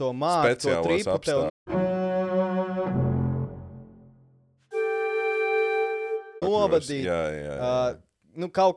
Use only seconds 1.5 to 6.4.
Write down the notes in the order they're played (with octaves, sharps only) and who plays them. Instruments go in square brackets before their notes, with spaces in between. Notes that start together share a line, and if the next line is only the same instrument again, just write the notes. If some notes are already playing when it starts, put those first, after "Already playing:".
[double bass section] F#3
F1
[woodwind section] G4 G5 [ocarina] A4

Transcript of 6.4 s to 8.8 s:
novadīt. Jā, jā, jā. Uh, nu, kaut